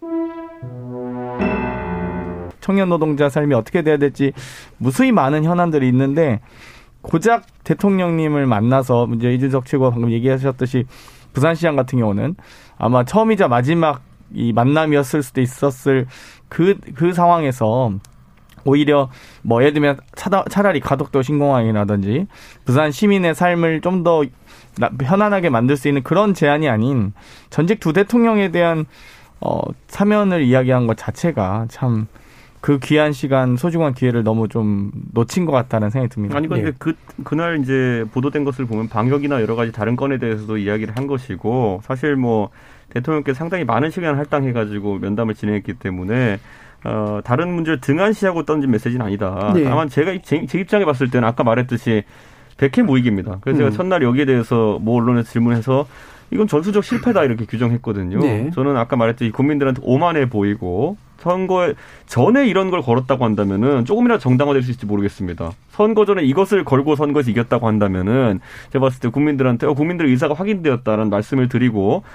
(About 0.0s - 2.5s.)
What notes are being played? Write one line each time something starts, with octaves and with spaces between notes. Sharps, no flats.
E4
B2
B1 G3 E7
F2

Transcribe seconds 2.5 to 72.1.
청년 노동자 삶이 어떻게 돼야 될지 무수히 많은 현안들이 있는데 고작 대통령님을 만나서 이제 이준석 최고 방금 얘기하셨듯이 부산시장 같은 경우는 아마 처음이자 마지막 이 만남이었을 수도 있었을 그, 그 상황에서 오히려 뭐 예를 들면 차라리 가덕도 신공항이라든지 부산 시민의 삶을 좀더 편안하게 만들 수 있는 그런 제안이 아닌 전직 두 대통령에 대한 어 사면을 이야기한 것 자체가 참그 귀한 시간 소중한 기회를 너무 좀 놓친 것 같다는 생각이 듭니다. 아니 근데 예. 그 그날 이제 보도된 것을 보면 방역이나 여러 가지 다른 건에 대해서도 이야기를 한 것이고 사실 뭐 대통령께서 상당히 많은 시간을 할당해가지고 면담을 진행했기 때문에 어, 다른 문제를 등한시하고 던진 메시지는 아니다. 네. 다만 제가 제, 제, 입장에 봤을 때는 아까 말했듯이 백해 무익입니다. 그래서 음. 제가 첫날 여기에 대해서 모 언론에 질문해서 이건 전수적 실패다 이렇게 규정했거든요. 네. 저는 아까 말했듯이 국민들한테 오만해 보이고 선거에 전에 이런 걸 걸었다고 한다면은 조금이라도 정당화될 수 있을지 모르겠습니다. 선거 전에 이것을 걸고 선거에서 이겼다고 한다면은 제가 봤을 때 국민들한테 어, 국민들의 의사가 확인되었다는 말씀을 드리고